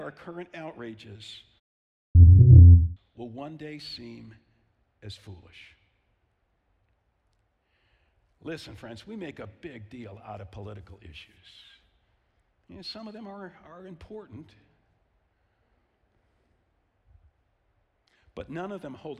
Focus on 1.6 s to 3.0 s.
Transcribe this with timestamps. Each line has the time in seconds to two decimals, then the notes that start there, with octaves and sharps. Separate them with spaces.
2.15 F2
2.27 F#2
2.39 B2
2.50 F2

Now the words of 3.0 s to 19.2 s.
will one day seem as foolish. Listen, friends, we make a big deal out of political issues. You know, some of them are, are important, but none of them hold